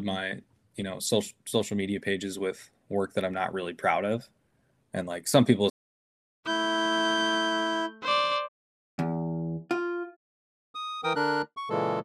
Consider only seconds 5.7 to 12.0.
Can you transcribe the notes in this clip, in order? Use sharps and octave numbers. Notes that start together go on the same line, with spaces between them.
A3 E4 G6
C5 D5
E2
F4
D#6
E3 A#4 G5 D#6
D3 D4 A#4 F#6
C#6
A#2 C#3 E3 G#3 A4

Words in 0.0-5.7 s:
my, you know, social social media pages with work that I'm not really proud of. And like some people